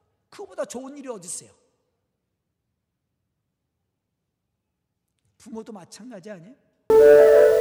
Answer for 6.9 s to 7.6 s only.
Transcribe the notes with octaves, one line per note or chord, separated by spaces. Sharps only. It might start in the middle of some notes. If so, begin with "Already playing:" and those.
Already playing: A4
D5
E5
D5
B4